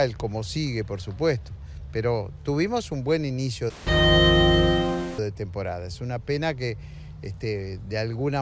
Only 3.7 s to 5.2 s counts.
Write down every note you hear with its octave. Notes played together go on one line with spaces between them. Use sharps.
G#1 E2 D#3 F3 C4 D#5